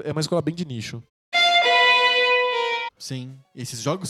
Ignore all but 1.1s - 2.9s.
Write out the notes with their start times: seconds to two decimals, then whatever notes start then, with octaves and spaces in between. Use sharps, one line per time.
1.34 F5
1.63 B4
2.52 A#4